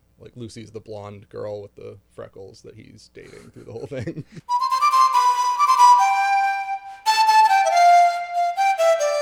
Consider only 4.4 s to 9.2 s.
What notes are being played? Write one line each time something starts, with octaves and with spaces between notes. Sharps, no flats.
B5
C6
C6
D6
C6
B5
D6
C6
B5
G5
A5
A5
A5
G5
E5
F5
F5
G5
E5
D5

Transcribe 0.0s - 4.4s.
like lucy's the blonde girl with the freckles that he's dating through the whole thing